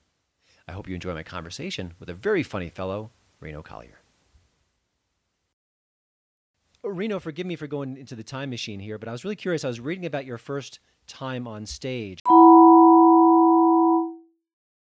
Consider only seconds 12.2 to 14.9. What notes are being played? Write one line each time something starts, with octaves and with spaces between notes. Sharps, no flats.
E4 F#5 A#5 B5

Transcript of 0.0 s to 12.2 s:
I hope you enjoy my conversation with a very funny fellow, Reno Collier. Oh, Reno, forgive me for going into the time machine here, but I was really curious. I was reading about your first time on stage.